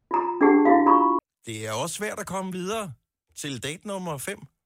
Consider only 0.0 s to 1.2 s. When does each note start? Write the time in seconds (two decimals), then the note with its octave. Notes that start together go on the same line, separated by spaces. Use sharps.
0.11 F4 A#5
0.41 D4 G4 G#4 F#5 A5
0.65 E4 F#4 F5
0.86 F4 A#5 B5 C#6